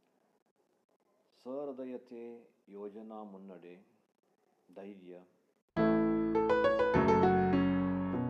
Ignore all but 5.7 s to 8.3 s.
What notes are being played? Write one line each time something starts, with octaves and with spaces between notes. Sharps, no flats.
A1 A2 A3 E4
A4
B4
C#5
B4
F#1 F#2 F#3 A3 A4
A4
F#4
C#4
B2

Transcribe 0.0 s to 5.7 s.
ಸಹೃದಯತೆ ಯೋಜನಾ ಮುನ್ನಡೆ, ಧೈರ್ಯ,